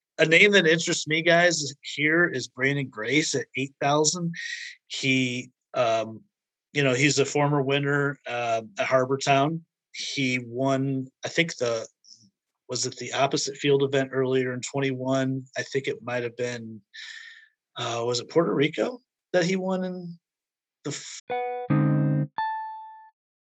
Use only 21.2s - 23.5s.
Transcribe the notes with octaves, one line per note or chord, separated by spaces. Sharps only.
B4 F#5
D3 G#3 C4 C#4 D#4
A5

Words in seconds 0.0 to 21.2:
a name that interests me, guys, here is Branden Grace at eight thousand. He, um, you know, he's a former winner uh, at Harbour Town. He won, I think the was it the opposite field event earlier in twenty one. I think it might have been, uh, was it Puerto Rico that he won in the